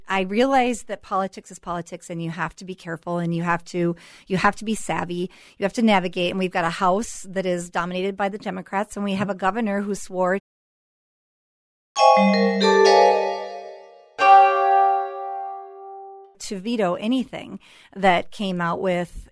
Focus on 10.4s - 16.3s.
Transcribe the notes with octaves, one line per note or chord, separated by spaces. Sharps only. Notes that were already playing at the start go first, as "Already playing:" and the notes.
C5 D#5 E5 G5 G#5 C#6
G3
A#4
G4 A4 D5 A5 D6
A#4 B4 C#5 D#5 F5 G#5
G4 C#5 F5 G5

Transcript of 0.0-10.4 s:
I realize that politics is politics and you have to be careful and you have to you have to be savvy. You have to navigate and we've got a house that is dominated by the Democrats and we have a governor who swore